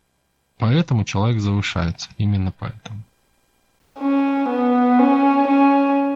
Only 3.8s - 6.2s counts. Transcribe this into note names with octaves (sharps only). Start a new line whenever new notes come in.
C#4
B3
C#4
C#4